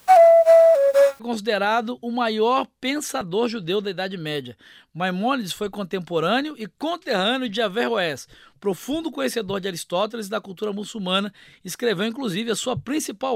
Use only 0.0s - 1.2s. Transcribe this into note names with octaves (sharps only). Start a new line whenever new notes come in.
F#5
E5
E5
C#5
C#5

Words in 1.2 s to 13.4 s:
considerado o maior pensador judeu da Idade Média. Maimônides foi contemporâneo e conterrâneo de Averroes, profundo conhecedor de Aristóteles e da cultura muçulmana, escreveu inclusive a sua principal